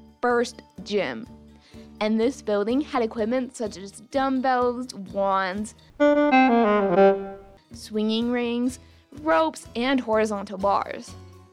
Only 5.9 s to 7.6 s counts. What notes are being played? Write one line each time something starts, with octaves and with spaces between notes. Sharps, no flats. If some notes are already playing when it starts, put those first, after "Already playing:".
D4
D4
C4
A#3
G#3
G3
F3
G3